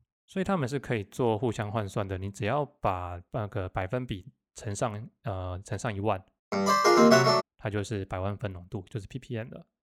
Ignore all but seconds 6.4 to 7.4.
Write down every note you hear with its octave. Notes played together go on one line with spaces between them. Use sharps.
G2
C5 D5 B5
D4 F4 G#4 A#4
D#2 A#3 C4
C3 F#3 C#5 E5 F#5 A5
F#3 A3 D4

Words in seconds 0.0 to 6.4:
所以他们是可以做互相换算的。你只要把那个百分比乘上呃乘上一万，